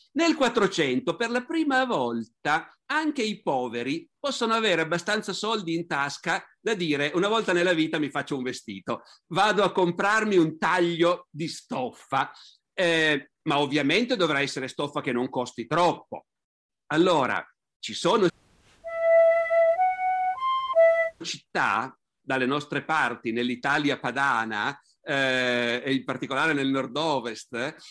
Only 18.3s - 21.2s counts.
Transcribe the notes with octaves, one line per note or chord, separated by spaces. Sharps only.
E5
F#5
C6
E5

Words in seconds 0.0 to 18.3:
nel 400, per la prima volta, anche i poveri possono avere abbastanza soldi in tasca da dire una volta nella vita mi faccio un vestito, vado a comprarmi un taglio di stoffa, eh, ma ovviamente dovrà essere stoffa che non costi troppo. Allora, ci sono